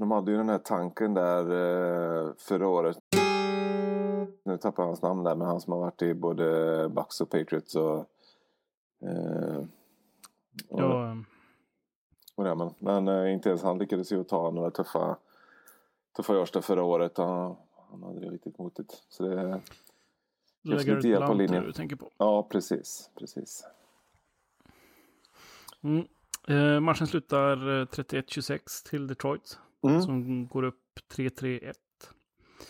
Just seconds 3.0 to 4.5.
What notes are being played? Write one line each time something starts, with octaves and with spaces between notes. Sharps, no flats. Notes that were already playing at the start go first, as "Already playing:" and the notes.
G3 G#4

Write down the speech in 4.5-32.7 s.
Nu tappar jag hans namn där. Men han som har varit i både Bucks och Patriots. Och, eh, och, ja. och det, men, men eh, inte ens han lyckades ju ta några tuffa tuffa yards där förra året. Han, han hade det riktigt motigt. Så det krävs lite hjälp på linjen. du tänker på. Ja, precis. precis. Mm. Eh, matchen slutar 31-26 eh, till Detroit. Mm. Som går upp 3-3-1.